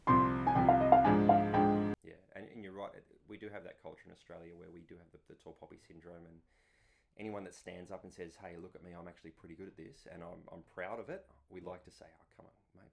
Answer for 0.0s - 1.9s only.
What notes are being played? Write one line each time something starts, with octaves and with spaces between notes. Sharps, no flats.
C2 C3 F3 C6
G#5
C2 C3 F3 G5
F5
D#5
F5
G#2 F3 G#3 D4 G#5
F5
G#2 F3 G#3 D4 G5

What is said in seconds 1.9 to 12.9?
yeah. And, and you're right. We do have that culture in Australia where we do have the, the tall poppy syndrome, and anyone that stands up and says, "Hey, look at me, I'm actually pretty good at this, and I'm, I'm proud of it," we like to say, "Oh, come on, mate,